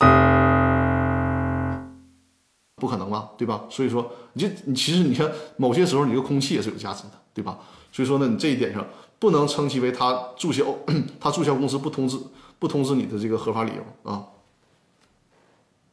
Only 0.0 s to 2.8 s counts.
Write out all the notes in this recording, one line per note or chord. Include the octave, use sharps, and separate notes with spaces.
F1 D#6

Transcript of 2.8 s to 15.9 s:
不可能吧，对吧？所以说，你就你其实你看某些时候你这个空气也是有价值的，对吧？所以说呢，你这一点上不能称其为他注销，他注销公司不通知不通知你的这个合法理由啊。